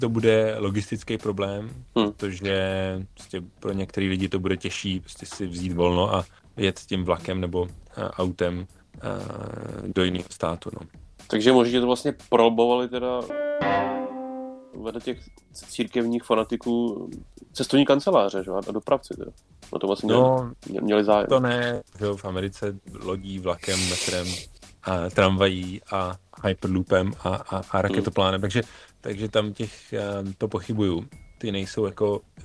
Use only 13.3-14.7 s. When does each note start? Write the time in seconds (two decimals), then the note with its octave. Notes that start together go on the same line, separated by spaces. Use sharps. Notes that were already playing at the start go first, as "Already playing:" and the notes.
Already playing: D4
13.61 G2 C4
14.06 C4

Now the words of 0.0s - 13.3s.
to bude logistický problém, hmm. protože prostě pro některé lidi to bude těžší prostě si vzít volno a jet s tím vlakem nebo uh, autem uh, do jiného státu. No. Takže možná to vlastně prolobovali teda